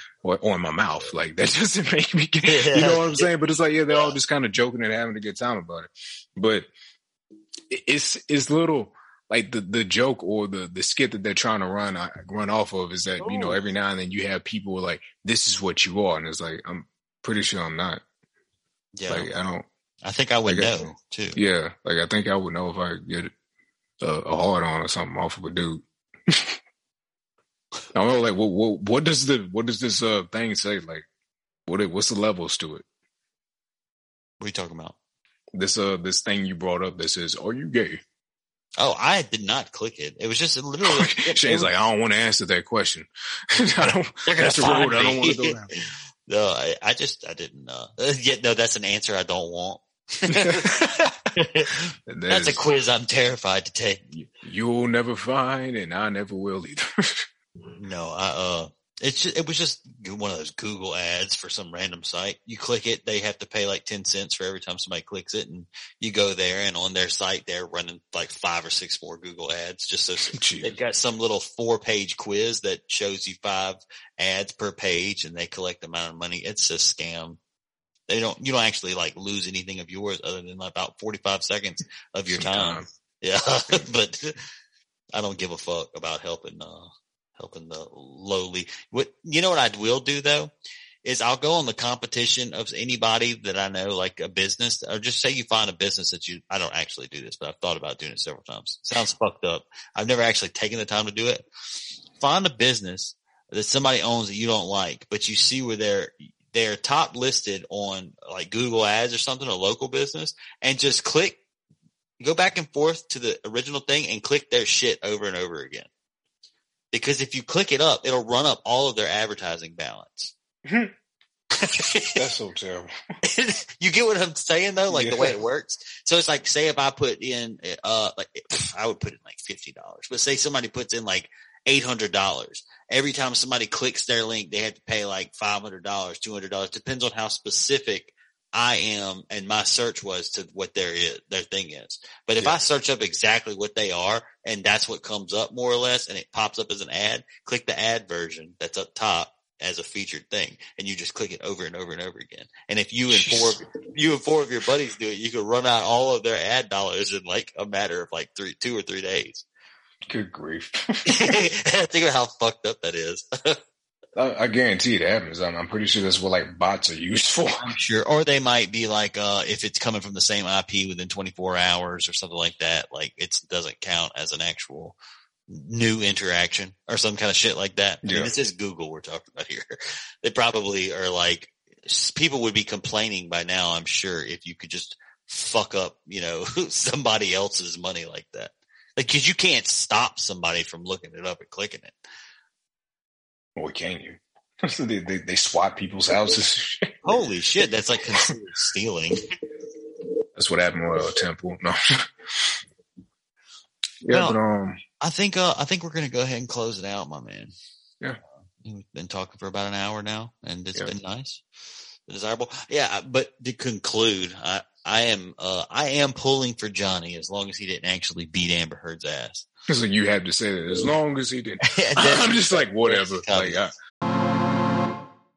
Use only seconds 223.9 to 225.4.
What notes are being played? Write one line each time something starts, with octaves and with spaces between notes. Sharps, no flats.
A2 C#3 F3 C4